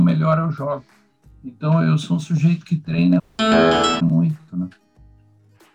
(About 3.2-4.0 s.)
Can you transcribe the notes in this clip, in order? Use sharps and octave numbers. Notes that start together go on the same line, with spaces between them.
A3
E2
D3
E5